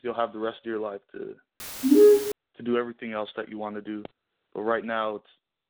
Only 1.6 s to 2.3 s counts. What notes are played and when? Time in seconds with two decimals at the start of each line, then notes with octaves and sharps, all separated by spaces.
1.83 C4
1.89 D4
1.96 G#4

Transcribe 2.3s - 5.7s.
to do everything else that you want to do. But right now, it's